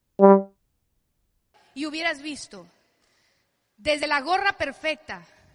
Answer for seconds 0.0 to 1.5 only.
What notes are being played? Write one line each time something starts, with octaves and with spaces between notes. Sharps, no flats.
G3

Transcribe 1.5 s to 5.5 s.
y hubieras visto desde la gorra perfecta,